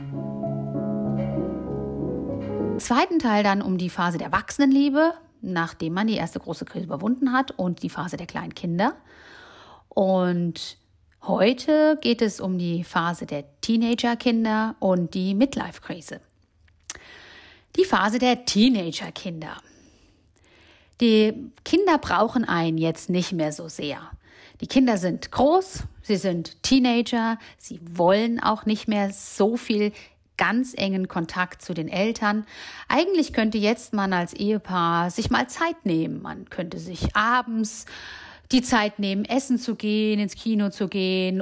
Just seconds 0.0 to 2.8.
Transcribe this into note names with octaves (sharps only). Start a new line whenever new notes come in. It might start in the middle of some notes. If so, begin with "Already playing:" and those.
Already playing: C#3
G#3 C#4 E4
C#3 E5
G#3 C#4 E4
C#2 D#5
C#5
C#3 F#3 B3 D#4 D#5
C#2 G#4
C#3 F#3 B3 D#4
B4
G#2 C#5
G#4
F#3 A#3 D#4 A#4